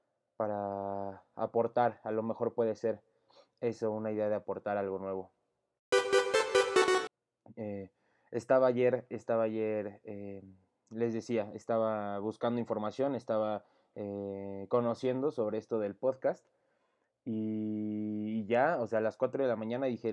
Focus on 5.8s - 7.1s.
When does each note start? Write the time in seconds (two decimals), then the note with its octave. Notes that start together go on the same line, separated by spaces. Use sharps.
5.92 G4 B4
6.13 G4 B4
6.34 A4 C5
6.55 G4 B4
6.76 F#4 A4
6.89 F#4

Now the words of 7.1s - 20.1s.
Eh, estaba ayer, estaba ayer, eh, les decía, estaba buscando información, estaba eh, conociendo sobre esto del podcast y ya, o sea, a las 4 de la mañana dije,